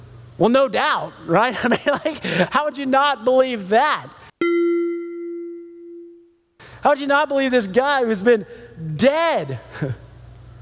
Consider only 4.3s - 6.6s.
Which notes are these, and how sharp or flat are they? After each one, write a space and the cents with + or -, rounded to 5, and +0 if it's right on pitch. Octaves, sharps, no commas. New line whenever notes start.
F4 -35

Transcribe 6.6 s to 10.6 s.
How would you not believe this guy who's been dead?